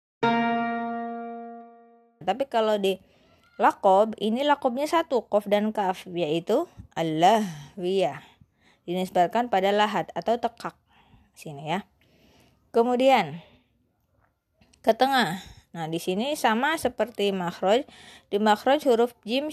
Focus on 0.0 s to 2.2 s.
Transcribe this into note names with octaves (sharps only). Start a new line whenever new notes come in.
A#3 A#4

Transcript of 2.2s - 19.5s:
Tapi kalau di Lakob ini lakobnya satu kof dan kaf yaitu Allah wiyah dinisbatkan pada lahat atau tekak sini ya. Kemudian ke tengah. Nah, di sini sama seperti makhraj. Di makhraj huruf jim